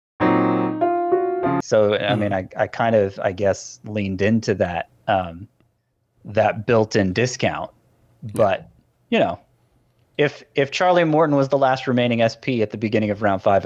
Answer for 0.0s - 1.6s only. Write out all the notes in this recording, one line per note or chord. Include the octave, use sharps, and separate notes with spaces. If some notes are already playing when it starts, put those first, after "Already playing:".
A#2 F#3 C4 D#4
F4
F#4
C#3 F3 F4